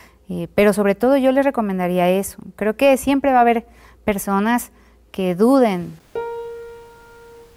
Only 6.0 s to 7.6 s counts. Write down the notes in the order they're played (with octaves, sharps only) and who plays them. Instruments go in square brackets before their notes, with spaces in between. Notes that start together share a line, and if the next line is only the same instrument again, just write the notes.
[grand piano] A#4